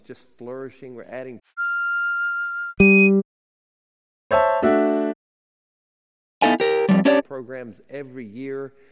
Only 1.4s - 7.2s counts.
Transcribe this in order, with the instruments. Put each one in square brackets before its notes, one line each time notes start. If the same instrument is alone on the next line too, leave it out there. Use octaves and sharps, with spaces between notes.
[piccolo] F6
[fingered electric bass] G3 [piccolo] D#7
[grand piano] C5 C#5 E5 A5
A3 D4 F#4 E5
[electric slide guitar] B3 D#4 E4 A4 F5 G#5
G4 A#4
F2 C3 F3 G3
C#4 D4 G4 C#5 D5